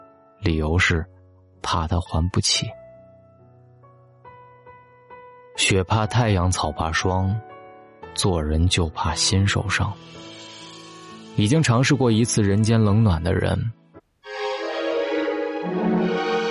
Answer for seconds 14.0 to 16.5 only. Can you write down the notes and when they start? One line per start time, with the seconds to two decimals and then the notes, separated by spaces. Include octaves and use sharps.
14.21 G#4 C5 G5 A#5 C#6 G#6
14.55 E4 A#4 C#5 D#5
14.92 D#4 G#4 A#4 B4 C#5 B5
15.29 G#5
15.61 F3 F#3 A3 D#4 F#4
15.92 A#4 G5 C#6 D#6 F#6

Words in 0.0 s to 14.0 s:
理由是怕他还不起。雪怕太阳，草怕霜，做人就怕心受伤。已经尝试过一次人间冷暖的人，